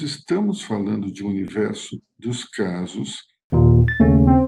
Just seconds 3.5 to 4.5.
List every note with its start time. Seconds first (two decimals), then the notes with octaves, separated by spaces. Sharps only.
3.52 D#2 A#2
3.88 A6
4.00 D#2 C#3 A3 C#4
4.27 C4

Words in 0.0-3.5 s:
estamos falando de um universo dos casos